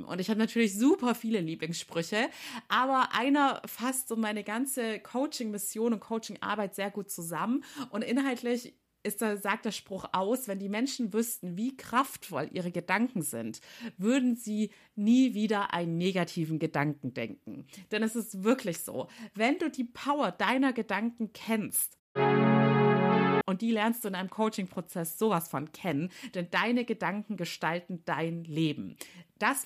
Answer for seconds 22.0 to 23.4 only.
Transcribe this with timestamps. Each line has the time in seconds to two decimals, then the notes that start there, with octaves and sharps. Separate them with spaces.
22.15 C#3 F#3 A3 G#4
22.62 G#4
23.09 A4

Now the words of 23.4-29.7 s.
und die lernst du in einem Coaching-Prozess sowas von kennen, denn deine Gedanken gestalten dein Leben. Das,